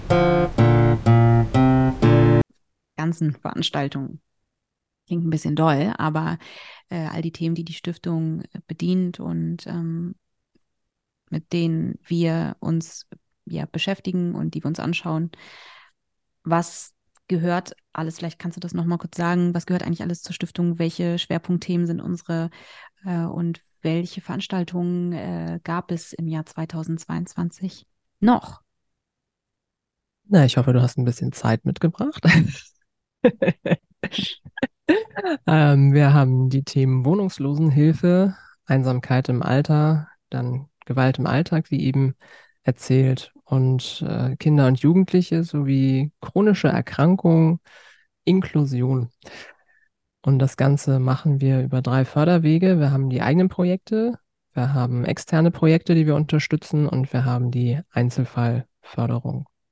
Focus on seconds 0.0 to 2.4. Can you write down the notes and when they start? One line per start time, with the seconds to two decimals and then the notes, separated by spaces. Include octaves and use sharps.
0.10 D3 F3
0.58 A#2 D3
1.06 A#2
1.54 C3
2.02 A#2 D3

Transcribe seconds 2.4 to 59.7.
ganzen Veranstaltungen. Klingt ein bisschen doll, aber äh, all die Themen, die die Stiftung bedient und ähm, mit denen wir uns ja beschäftigen und die wir uns anschauen, was gehört alles, vielleicht kannst du das nochmal kurz sagen, was gehört eigentlich alles zur Stiftung, welche Schwerpunktthemen sind unsere äh, und welche Veranstaltungen äh, gab es im Jahr 2022 noch? Na, ich hoffe, du hast ein bisschen Zeit mitgebracht. ähm, wir haben die Themen Wohnungslosenhilfe, Einsamkeit im Alter, dann Gewalt im Alltag, wie eben erzählt, und äh, Kinder und Jugendliche sowie chronische Erkrankungen, Inklusion. Und das Ganze machen wir über drei Förderwege. Wir haben die eigenen Projekte, wir haben externe Projekte, die wir unterstützen und wir haben die Einzelfallförderung.